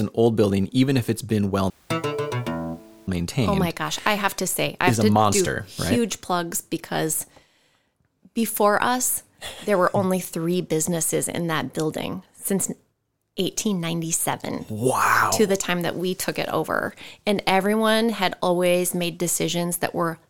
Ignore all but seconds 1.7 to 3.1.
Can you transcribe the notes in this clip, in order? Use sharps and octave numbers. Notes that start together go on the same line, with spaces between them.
E3
D3
D3
B2
E2